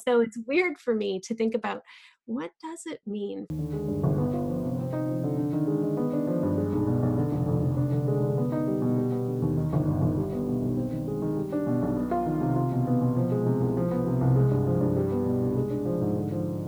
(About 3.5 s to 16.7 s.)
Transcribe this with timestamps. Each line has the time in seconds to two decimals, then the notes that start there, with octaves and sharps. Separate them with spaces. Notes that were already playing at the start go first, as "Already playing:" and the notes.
Already playing: D#2
3.59 D3
3.73 G#3
3.88 G2
4.04 G1
4.18 B3
4.34 F4
4.48 F3
4.63 C3
4.79 C4
4.93 D#4
5.08 F3
5.24 D3
5.38 D4
5.53 D#3
5.67 G#3
5.83 D#3
5.97 B3
6.13 D4
6.27 F3
6.43 G2
6.57 G#3
6.73 B1
6.87 B2
7.03 B1
7.18 D3
7.32 F1
7.47 F2
7.63 F1
7.77 D4
7.92 D3
8.08 G#3
8.23 D3
8.38 B3
8.52 D#4
8.67 G3
8.82 B2
8.97 G3
9.12 B3
9.28 D3
9.42 D#2
9.57 D#3
9.73 G1
9.88 G2
10.02 G1
10.17 G3
10.33 B3
10.47 B2
10.62 B1
10.76 C4
10.92 D#3
11.07 G#3
11.22 D#3
11.37 G3
11.52 D4
11.67 B2
11.82 B1
11.96 B3
12.11 F4
12.26 D#3
12.41 C3
12.56 F4
12.72 B2
12.87 B3
13.01 B2
13.16 F3
13.31 G#3
13.46 C3
13.61 C2
13.77 F3
13.91 B3
14.07 C3
14.21 C2
14.36 G#3
14.51 G2
14.67 F3
14.81 G2
14.97 G3
15.11 B3
15.26 B2
15.41 C2
15.57 G#3
15.70 D4
15.85 F3
16.01 G#2
16.17 D3
16.31 F3